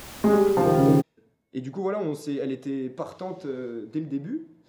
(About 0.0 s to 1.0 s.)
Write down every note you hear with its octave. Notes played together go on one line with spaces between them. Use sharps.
G#3
G3
F3
D#3
C#3
D#3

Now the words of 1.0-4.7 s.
Et du coup, voilà, on elle était partante dès le début.